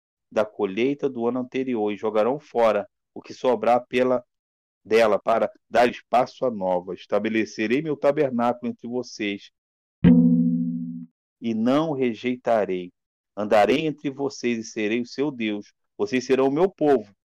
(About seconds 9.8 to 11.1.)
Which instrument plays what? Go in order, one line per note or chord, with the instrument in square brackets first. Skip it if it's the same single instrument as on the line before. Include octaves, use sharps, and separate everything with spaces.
[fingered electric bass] F3 A#3 B3